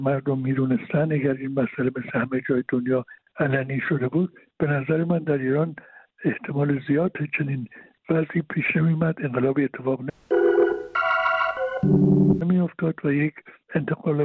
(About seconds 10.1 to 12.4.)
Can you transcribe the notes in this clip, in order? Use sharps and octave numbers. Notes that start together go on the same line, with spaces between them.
F4 G4 G#4 B4 F#5
E5 F#5 B5 C#6 F6
C5 F#5
D3 F#3 G3